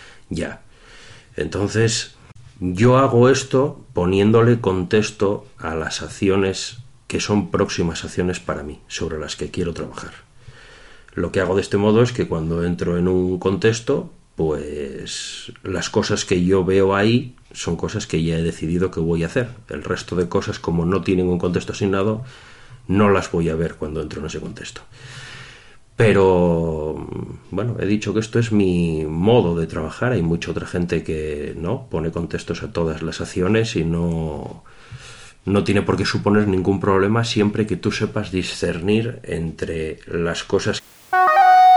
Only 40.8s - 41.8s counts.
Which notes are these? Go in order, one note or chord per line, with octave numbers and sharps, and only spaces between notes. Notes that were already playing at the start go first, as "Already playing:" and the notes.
F#4
D#5
G5
F#5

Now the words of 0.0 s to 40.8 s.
ya. Entonces, yo hago esto poniéndole contexto a las acciones que son próximas acciones para mí, sobre las que quiero trabajar. Lo que hago de este modo es que cuando entro en un contexto, pues las cosas que yo veo ahí son cosas que ya he decidido que voy a hacer. El resto de cosas, como no tienen un contexto asignado, no las voy a ver cuando entro en ese contexto. Pero, bueno, he dicho que esto es mi modo de trabajar. Hay mucha otra gente que no pone contextos a todas las acciones y no, no tiene por qué suponer ningún problema siempre que tú sepas discernir entre las cosas